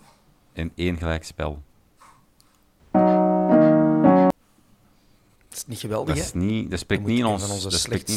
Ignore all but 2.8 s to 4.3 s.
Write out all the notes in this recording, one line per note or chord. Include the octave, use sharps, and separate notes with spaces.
F#3 D#4
D#3 A#3 D#4
F#3 C#4